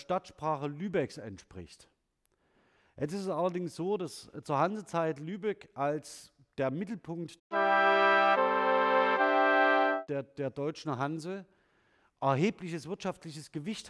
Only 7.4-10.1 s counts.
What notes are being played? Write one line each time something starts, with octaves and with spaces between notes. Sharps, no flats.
G3 E4 G4 E5 G5
G3 C4 A4 C5
D4 G4 C5 E5 G5